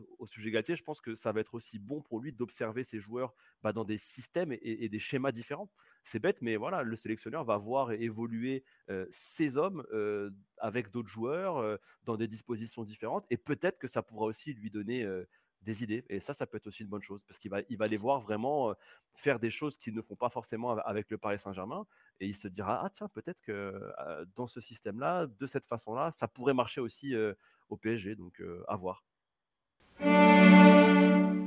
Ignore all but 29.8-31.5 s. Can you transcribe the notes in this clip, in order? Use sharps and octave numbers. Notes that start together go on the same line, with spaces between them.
F#3 A3 D4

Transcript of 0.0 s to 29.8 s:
au, sujet Galtier je pense que ça va être aussi bon pour lui d'observer ses joueurs bah, dans des systèmes et, des schémas différents. C'est bête, mais voilà, le sélectionneur va voir évoluer euh, ses hommes euh, avec d'autres joueurs euh, dans des dispositions différentes, et peut-être que ça pourra aussi lui donner des idées. Et ça, ça peut être aussi une bonne chose, parce qu'il va, il va les voir vraiment faire des choses qu'ils ne font pas forcément avec le Paris Saint-Germain, et il se dira, ah tiens, peut-être que dans ce système-là, de cette façon-là, ça pourrait marcher aussi au PSG, donc à voir.